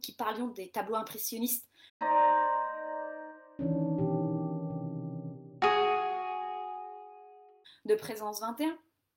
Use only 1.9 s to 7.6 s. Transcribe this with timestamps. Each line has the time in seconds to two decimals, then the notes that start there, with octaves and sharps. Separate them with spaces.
2.01 D#4 C5 D5 A#5
3.59 D#3 E3 C#4 D4
3.98 B2 D#3 G4
4.70 C3
5.62 F#4 G#4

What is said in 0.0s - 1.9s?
qui parlions des tableaux impressionnistes